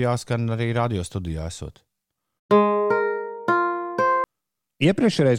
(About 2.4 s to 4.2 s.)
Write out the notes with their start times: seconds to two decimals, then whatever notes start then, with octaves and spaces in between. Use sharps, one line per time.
2.51 G#3
2.90 A#4
3.48 F4
3.98 C5